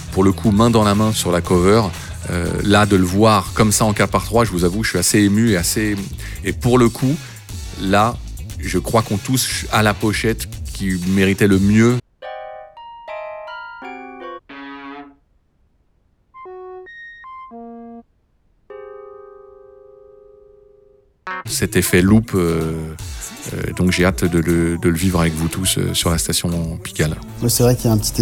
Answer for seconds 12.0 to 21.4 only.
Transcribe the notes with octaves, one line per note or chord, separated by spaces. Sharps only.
C5 D5 D#5 F#5 G5
A#5
D#5 E5 G#5 A5 C6 D7
A#5 B5 F6
C4 F#4 G4 F#5 D7
F4 B4 C5 C#6
C#3
C6
F#4
A#6
C6
A#3
G4 G#4 C5
F#3 C4